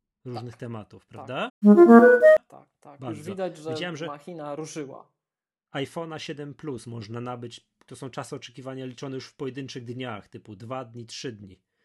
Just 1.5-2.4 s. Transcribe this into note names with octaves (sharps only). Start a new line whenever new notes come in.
G#3
F4
A#3
B4
D#5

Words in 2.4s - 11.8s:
Tak, tak, tak. Bardzo. Już widać, że Widziałem, że machina ruszyła. iPhone'a 7 Plus można nabyć, to są czasy oczekiwania liczone już w pojedynczych dniach, typu 2 dni, 3 dni.